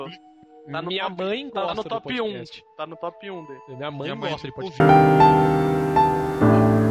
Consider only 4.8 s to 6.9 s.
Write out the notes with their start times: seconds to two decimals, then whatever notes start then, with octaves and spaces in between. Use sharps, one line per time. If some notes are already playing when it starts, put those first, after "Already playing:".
Already playing: C3 D#3 G3 D4 A4 F5
4.89 G5
5.20 A5
5.96 A5
6.41 A1 A2 A3 D4 G4